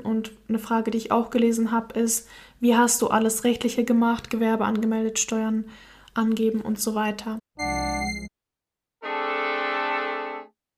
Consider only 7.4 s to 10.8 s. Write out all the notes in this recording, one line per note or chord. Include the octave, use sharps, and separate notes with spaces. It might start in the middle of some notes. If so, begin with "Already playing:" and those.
C2 F3 G#3 D4 F#5 C7
A3 C4 D4 G#4 A4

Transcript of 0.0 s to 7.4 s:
Und eine Frage, die ich auch gelesen habe, ist, wie hast du alles Rechtliche gemacht, Gewerbe angemeldet, Steuern angeben und so weiter.